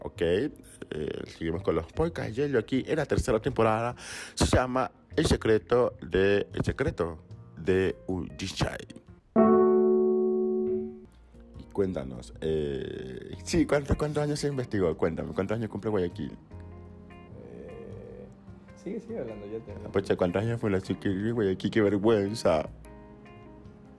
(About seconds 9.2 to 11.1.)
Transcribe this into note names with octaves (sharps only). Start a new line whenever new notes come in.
A3 F#4